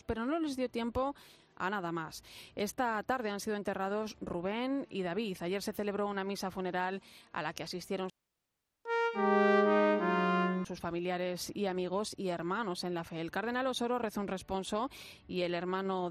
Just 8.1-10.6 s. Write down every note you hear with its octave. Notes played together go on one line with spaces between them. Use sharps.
A#4
G#3 G4
D#4
F#3 F4